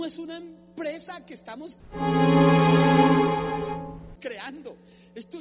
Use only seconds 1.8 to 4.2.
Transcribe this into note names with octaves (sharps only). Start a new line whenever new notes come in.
E3 C4 C#4 G#4 A4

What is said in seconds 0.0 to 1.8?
es una empresa que estamos